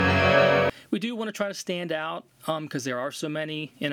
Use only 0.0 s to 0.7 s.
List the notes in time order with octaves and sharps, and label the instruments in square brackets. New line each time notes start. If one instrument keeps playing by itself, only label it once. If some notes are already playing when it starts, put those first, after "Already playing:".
Already playing: [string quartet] F#2 C#3 F#3 A#3 [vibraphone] B4
[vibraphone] E5
D5
C#5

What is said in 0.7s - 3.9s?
we do want to try to stand out because um, there are so many in